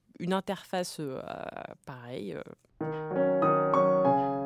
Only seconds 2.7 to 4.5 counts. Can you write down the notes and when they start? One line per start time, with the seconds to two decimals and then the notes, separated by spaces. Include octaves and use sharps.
2.81 D#3
3.11 F#3
3.16 C#4
3.42 D#3 D#6
3.74 F#3 C#4 C#6
4.05 C#3 G#5